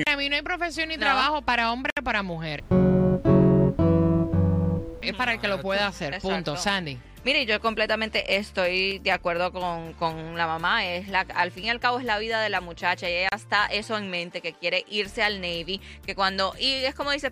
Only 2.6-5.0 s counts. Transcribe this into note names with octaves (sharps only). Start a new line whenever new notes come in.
D#2 C#3 F#3
D#2 C#3 F#3 E4
F#2 E3 E4
F#2 E3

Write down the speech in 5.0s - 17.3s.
Es para el que lo pueda hacer. Exacto. Punto. Sandy. Mire, yo completamente estoy de acuerdo con, con la mamá. Es la, al fin y al cabo es la vida de la muchacha y ella está eso en mente, que quiere irse al Navy, que cuando, y es como dice